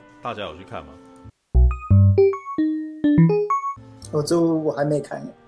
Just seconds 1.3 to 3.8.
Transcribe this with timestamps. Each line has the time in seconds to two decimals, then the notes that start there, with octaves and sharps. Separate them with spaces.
1.55 B1
1.71 D#6
1.91 G2
2.18 G4
2.33 C#6
2.58 D#4
3.04 D4
3.18 E3
3.29 G#4
3.50 C#6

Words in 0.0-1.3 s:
大家有去看吗？